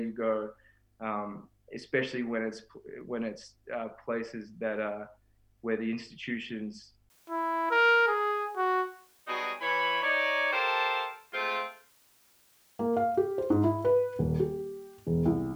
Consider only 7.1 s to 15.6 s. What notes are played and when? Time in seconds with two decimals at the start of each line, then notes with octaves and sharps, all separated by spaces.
7.30 E4
7.71 A#4
8.08 G#4
8.57 F#4
9.27 B2 F#3 G3 D#4 F#4 G#4
9.61 E3 C#5 B5
10.03 D#4 C#5 D5
10.53 G4 A4 A#4 C5 F5 A5
11.33 G#3 A3 C4 F4
12.79 A#3
12.96 F5
13.17 G4
13.38 C5
13.50 G#2
13.64 E4
13.85 B4
14.19 D#1
14.40 G4
15.07 E1
15.26 C2